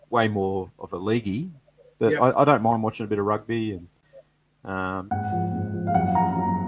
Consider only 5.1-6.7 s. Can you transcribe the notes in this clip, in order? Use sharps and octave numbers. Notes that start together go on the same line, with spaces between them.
G#2 F#5
F3
G#2
F3
F5
F#2 F#5
F3 A#5
F#2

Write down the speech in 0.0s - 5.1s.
way more of a leaguey, but Yeah. I, I don't mind watching a bit of rugby. And um,